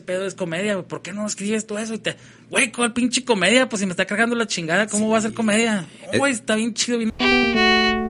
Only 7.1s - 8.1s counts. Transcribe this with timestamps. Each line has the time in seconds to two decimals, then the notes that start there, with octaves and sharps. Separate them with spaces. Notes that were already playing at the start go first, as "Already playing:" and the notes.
7.20 B3 G4
7.32 B3
7.43 A#3
7.55 A3 F#4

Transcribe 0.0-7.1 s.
pedo es comedia, güey, ¿por qué no escribes tú eso? Y te, güey, ¿cuál pinche comedia? Pues si me está cargando la chingada, ¿cómo va a ser comedia? Eh, Güey, está bien chido, bien